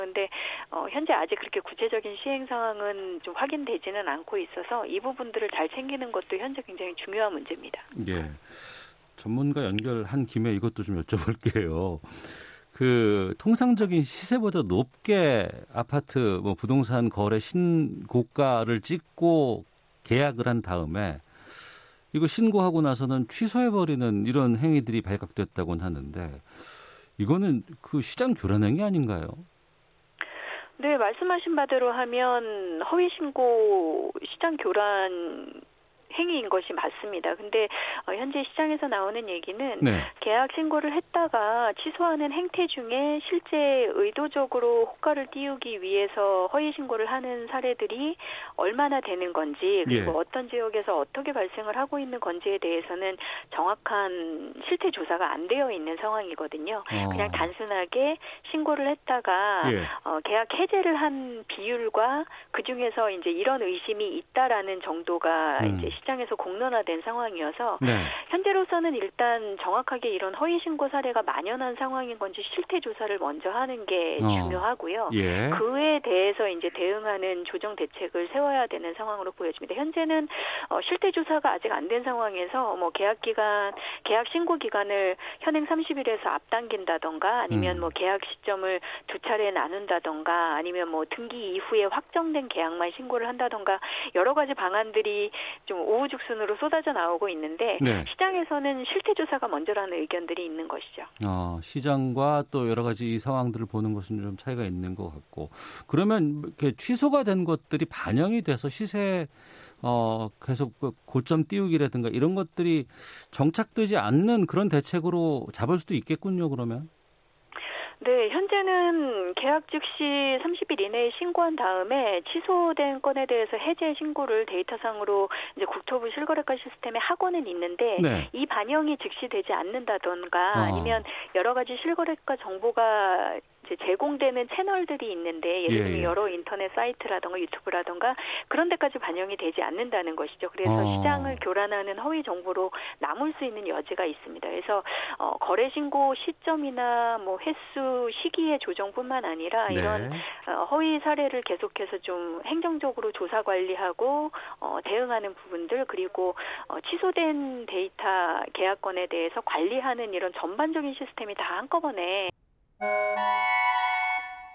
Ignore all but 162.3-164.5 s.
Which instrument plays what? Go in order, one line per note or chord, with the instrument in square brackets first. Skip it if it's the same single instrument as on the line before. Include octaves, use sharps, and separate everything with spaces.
[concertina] G#3 F#5
[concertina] F#5 A5 C#6 [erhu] B5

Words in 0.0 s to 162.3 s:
근데 어 현재 아직 그렇게 구체적인 시행 상황은 좀 확인되지는 않고 있어서 이 부분들을 잘 챙기는 것도 현재 굉장히 중요한 문제입니다. 예. 전문가 연결한 김에 이것도 좀 여쭤볼게요. 그 통상적인 시세보다 높게 아파트 뭐 부동산 거래 신고가를 찍고 계약을 한 다음에 이거 신고하고 나서는 취소해 버리는 이런 행위들이 발각됐다고는 하는데 이거는 그 시장 교란행위 아닌가요? 네, 말씀하신 바대로 하면 허위 신고 시장 교란 행위인 것이 맞습니다. 근데 어, 현재 시장에서 나오는 얘기는 네. 계약 신고를 했다가 취소하는 행태 중에 실제 의도적으로 호가를 띄우기 위해서 허위 신고를 하는 사례들이 얼마나 되는 건지 그리고 예. 어떤 지역에서 어떻게 발생을 하고 있는 건지에 대해서는 정확한 실태 조사가 안 되어 있는 상황이거든요. 어. 그냥 단순하게 신고를 했다가 예. 어, 계약 해제를 한 비율과 그 중에서 이제 이런 의심이 있다라는 정도가 음. 이제 시장에서 공론화된 상황이어서 네. 현재로서는 일단 정확하게 이런 허위 신고 사례가 만연한 상황인 건지 실태 조사를 먼저 하는 게 어. 중요하고요. 예. 그에 대해서 이제 대응하는 조정 대책을 세워야 되는 상황으로 보여집니다. 현재는 어, 실태 조사가 아직 안된 상황에서 뭐 계약 기간, 계약 신고 기간을 현행 30일에서 앞당긴다던가 아니면 음. 뭐 계약 시점을 두 차례 나눈다던가 아니면 뭐 등기 이후에 확정된 계약만 신고를 한다던가 여러 가지 방안들이 좀 오후죽순으로 쏟아져 나오고 있는데 네. 시장에서는 실태 조사가 먼저라는 의견들이 있는 것이죠. 어, 시장과 또 여러 가지 이 상황들을 보는 것은 좀 차이가 있는 것 같고 그러면 이렇게 취소가 된 것들이 반영이 돼서 시세 어 계속 그 고점 띄우기라든가 이런 것들이 정착되지 않는 그런 대책으로 잡을 수도 있겠군요. 그러면. 네, 현재는 계약 즉시 30일 이내에 신고한 다음에 취소된 건에 대해서 해제 신고를 데이터상으로 이제 국토부 실거래가 시스템에 하고는 있는데 네. 이 반영이 즉시 되지 않는다던가 어. 아니면 여러 가지 실거래가 정보가 이제 제공되는 채널들이 있는데 예를 들면 예, 예. 여러 인터넷 사이트라던가 유튜브라던가 그런 데까지 반영이 되지 않는다는 것이죠. 그래서 어. 시장을 교란하는 허위 정보로 남을 수 있는 여지가 있습니다. 그래서 어, 거래 신고 시점이나 뭐 횟수 시기의 조정뿐만 아니라 네. 이런 어, 허위 사례를 계속해서 좀 행정적으로 조사 관리하고 어, 대응하는 부분들 그리고 어, 취소된 데이터 계약권에 대해서 관리하는 이런 전반적인 시스템이 다 한꺼번에